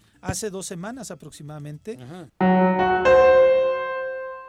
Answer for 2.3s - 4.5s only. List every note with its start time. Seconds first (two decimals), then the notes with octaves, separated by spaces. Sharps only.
2.41 F#3
2.79 F#4
3.05 C5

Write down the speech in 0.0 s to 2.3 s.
hace dos semanas aproximadamente, Ajá.